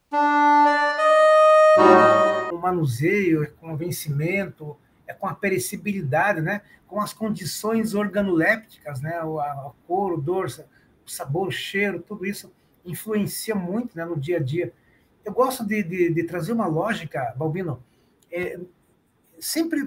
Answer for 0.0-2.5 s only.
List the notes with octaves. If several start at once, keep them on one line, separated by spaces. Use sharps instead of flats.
D4
D5
D#5
A2 F#3 G3 D#4 F#4
D#5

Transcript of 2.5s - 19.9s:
o manuseio, com o vencimento, é com a perecibilidade, né? com as condições organolépticas, né? a, a cor, o dor, o sabor, o cheiro, tudo isso influencia muito né, no dia a dia. Eu gosto de, de, de trazer uma lógica, Balbino, é, sempre